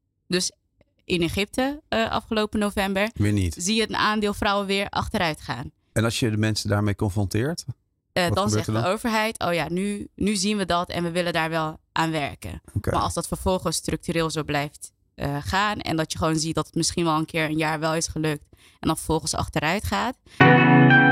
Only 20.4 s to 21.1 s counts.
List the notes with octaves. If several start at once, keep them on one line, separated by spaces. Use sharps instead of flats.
C#3 E3 B3 F#4
F#4
G5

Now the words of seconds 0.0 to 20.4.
dus in Egypte eh, afgelopen november, Weer niet. zie je het aandeel vrouwen weer achteruit gaan. En als je de mensen daarmee confronteert? Eh, dan zegt de overheid, oh ja, nu, nu zien we dat en we willen daar wel aan werken. Maar als dat vervolgens structureel zo blijft eh, gaan en dat je gewoon ziet dat het misschien wel een keer een jaar wel is gelukt en dan vervolgens achteruit gaat,